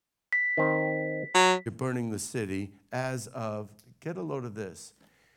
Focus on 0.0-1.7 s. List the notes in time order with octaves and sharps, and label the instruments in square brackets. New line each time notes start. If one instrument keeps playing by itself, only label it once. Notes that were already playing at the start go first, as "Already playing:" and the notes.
[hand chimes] B6
[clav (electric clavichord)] D#3 C4
[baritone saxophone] F#3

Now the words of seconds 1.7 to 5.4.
of burning the city as of, get a load of this,